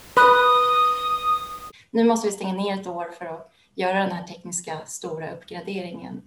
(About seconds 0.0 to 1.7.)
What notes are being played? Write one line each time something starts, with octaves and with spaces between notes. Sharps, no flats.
B4 D#6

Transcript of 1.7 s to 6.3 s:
nu måste vi stänga ner ett år för att göra den här tekniska stora uppgraderingen.